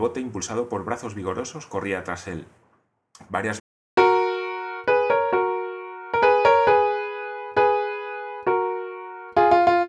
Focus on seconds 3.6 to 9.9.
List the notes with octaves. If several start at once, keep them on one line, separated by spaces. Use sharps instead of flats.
F#4 A#4
G#4 B4
A#4 C#5
F#4 A#4
A#4
G#4 B4
A#4 C#5
G#4 B4
G#4 B4
F#4 A#4
F4 G#4
F4
F4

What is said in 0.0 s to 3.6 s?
bote, impulsado por brazos vigorosos, corría tras él. Varias